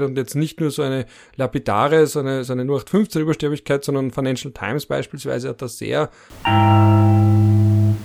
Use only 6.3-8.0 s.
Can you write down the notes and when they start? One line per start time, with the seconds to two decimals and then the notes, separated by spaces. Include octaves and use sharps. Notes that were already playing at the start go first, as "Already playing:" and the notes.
6.45 G#2 C3 E4 G5 A#5